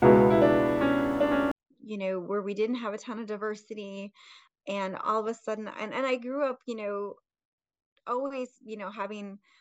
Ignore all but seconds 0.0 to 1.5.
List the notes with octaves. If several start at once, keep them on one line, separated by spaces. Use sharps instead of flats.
C#2 B2 G#3 B3 E4 F#4
E4
D4
C#4
D4
C#4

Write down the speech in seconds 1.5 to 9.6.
you know, where we didn't have a ton of diversity. And all of a sudden, and, and I grew up, you know, always, you know, having